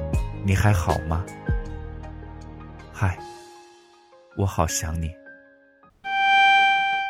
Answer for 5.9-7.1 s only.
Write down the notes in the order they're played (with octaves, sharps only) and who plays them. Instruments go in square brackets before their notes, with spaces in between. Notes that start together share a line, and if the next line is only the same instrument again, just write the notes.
[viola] G5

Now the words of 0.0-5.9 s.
你还好吗？嗨，我好想你。